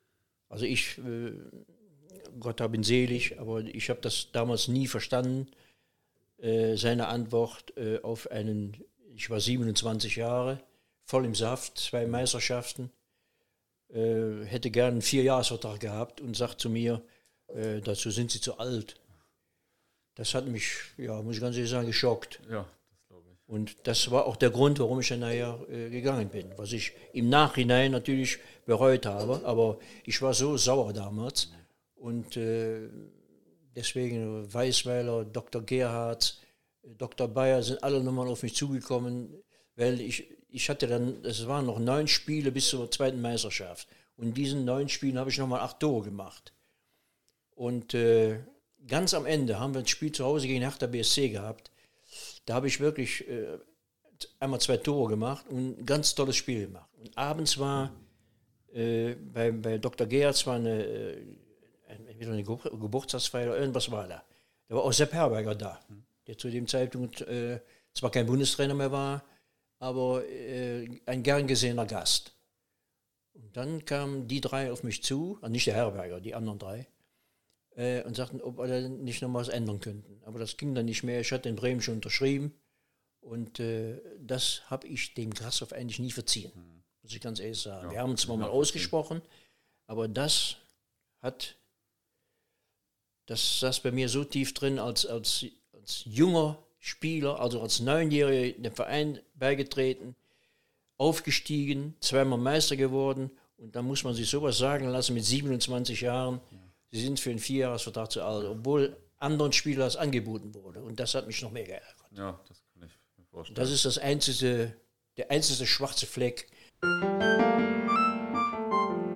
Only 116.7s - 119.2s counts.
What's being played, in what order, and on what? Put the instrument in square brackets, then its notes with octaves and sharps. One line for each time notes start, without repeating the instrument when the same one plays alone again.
[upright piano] F3 [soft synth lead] F6
[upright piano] G3
[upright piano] A3 [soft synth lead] G6
[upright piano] A#3
A#3
[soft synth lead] D6
E6
[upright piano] A#3 [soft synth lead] D6
[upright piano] A3
[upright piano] G3 [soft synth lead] C6
[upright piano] F3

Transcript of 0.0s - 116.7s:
Also ich, äh, Gott hab ihn selig, aber ich habe das damals nie verstanden. Äh, seine Antwort äh, auf einen, ich war 27 Jahre, voll im Saft, zwei Meisterschaften, äh, hätte gern einen Vierjahresvertrag gehabt und sagt zu mir, äh, dazu sind sie zu alt. Das hat mich, ja, muss ich ganz ehrlich sagen, geschockt. Ja, und das war auch der Grund, warum ich dann nachher äh, gegangen bin. Was ich im Nachhinein natürlich bereut habe, aber ich war so sauer damals. Und äh, deswegen Weißweiler, Dr. Gerhard, Dr. Bayer sind alle nochmal auf mich zugekommen, weil ich, ich hatte dann, es waren noch neun Spiele bis zur zweiten Meisterschaft. Und in diesen neun Spielen habe ich nochmal acht Tore gemacht. Und äh, ganz am Ende haben wir ein Spiel zu Hause gegen Hertha BSC gehabt. Da habe ich wirklich äh, einmal zwei Tore gemacht und ein ganz tolles Spiel gemacht. Und abends war äh, bei, bei Dr. Gerz war eine, äh, entweder eine Geburtstagsfeier oder irgendwas war da. Da war auch Sepp Herberger da. Der der zu dem Zeitpunkt äh, zwar kein Bundestrainer mehr war, aber äh, ein gern gesehener Gast. Und dann kamen die drei auf mich zu, also nicht der Herberger, die anderen drei, äh, und sagten, ob wir nicht noch was ändern könnten. Aber das ging dann nicht mehr. Ich hatte in Bremen schon unterschrieben und äh, das habe ich dem Grashoff eigentlich nie verziehen, mhm. muss ich ganz ehrlich sagen. Ja, wir haben es zwar mal ausgesprochen, aber das hat, das saß bei mir so tief drin als, als, als junger Spieler, also als Neunjähriger dem Verein beigetreten, aufgestiegen, zweimal Meister geworden und da muss man sich sowas sagen lassen mit 27 Jahren. Ja. Sie sind für einen Vierjahresvertrag zu alt, obwohl anderen Spielern das angeboten wurde. Und das hat mich noch mehr geärgert. Ja, das kann ich mir vorstellen. Das ist das einzige, der einzige schwarze Fleck,